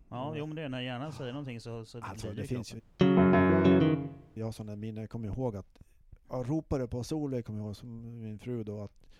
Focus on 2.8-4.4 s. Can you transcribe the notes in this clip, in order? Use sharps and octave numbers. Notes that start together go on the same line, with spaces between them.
C#3 F#3
F#2
F#2
E3
C#3 F#3
D#3